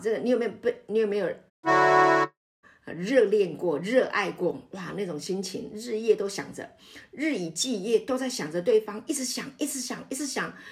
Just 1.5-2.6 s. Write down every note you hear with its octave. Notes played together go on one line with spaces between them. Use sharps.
D3 F#3 E4 F#4